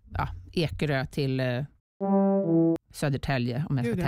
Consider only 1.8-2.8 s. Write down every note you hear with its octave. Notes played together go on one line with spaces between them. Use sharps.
G3
E3